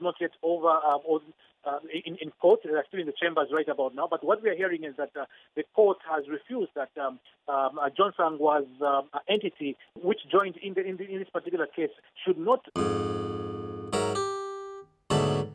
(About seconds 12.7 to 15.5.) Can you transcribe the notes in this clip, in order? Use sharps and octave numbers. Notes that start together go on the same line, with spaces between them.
F2 G#2
G#2 F#3 A#4 E5
G4
D2 G#2 B2 F#3 E5 A5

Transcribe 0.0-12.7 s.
not yet over uh, or uh, in, in court. They're still in the chambers right about now. But what we are hearing is that uh, the court has refused that um, um, uh, Johnson was um, an entity which joined in, the, in, the, in, this particular case should not